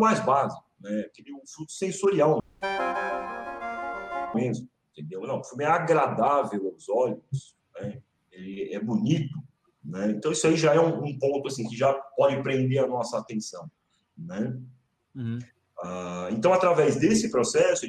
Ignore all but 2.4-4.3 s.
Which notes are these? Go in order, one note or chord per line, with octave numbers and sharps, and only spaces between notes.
G3 G5
C4 F4 G#5
G3 G#5
C4 F4
A#3
C#4 F4
A#3 F5
C#4 F4
G3
C#4 F4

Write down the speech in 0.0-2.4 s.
mais básico, né, aquele um fruto sensorial